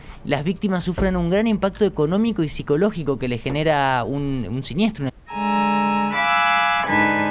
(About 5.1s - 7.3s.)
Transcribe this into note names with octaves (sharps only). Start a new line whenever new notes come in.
D3 G#3 G#5 A#5 E6
F5 G#5 B5 D6 E6 F#6
G#2 D3 D4 D#4 B4 G#5